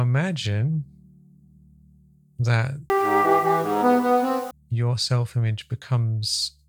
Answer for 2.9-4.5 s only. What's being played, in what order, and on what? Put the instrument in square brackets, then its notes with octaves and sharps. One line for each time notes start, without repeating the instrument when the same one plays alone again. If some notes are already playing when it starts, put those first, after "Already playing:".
Already playing: [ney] G4
[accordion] G#2
E3
E3
G#2
B3
B3
C4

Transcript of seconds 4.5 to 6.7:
your self image becomes